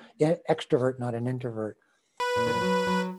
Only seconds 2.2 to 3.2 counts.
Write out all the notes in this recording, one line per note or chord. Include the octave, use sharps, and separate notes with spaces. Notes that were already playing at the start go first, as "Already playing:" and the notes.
Already playing: B4
A#2
D#3
F3
F#3
F#3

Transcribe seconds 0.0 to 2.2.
an extrovert, not an introvert.